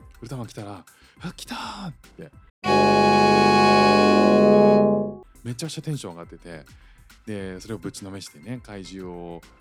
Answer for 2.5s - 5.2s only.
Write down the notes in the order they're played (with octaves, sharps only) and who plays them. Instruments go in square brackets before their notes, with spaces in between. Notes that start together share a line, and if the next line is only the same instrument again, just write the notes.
[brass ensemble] G1 G#3 [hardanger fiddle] F#4 G#5